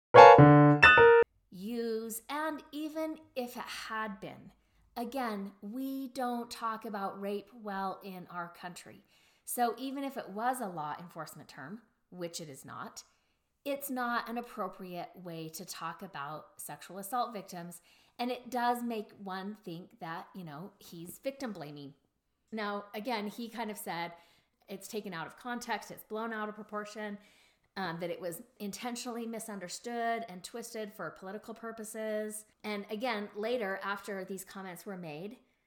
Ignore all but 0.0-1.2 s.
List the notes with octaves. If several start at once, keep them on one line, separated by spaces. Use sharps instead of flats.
A#4 B4 C#5 F5 G#5 A5
D3
D#6 F#6 A6 E7
A#4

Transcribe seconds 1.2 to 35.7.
use. And even if it had been, again, we don't talk about rape well in our country. So even if it was a law enforcement term, which it is not, it's not an appropriate way to talk about sexual assault victims. And it does make one think that, you know, he's victim blaming Now, again, he kind of said it's taken out of context, it's blown out of proportion, um, that it was intentionally misunderstood and twisted for political purposes. And again, later, after these comments were made,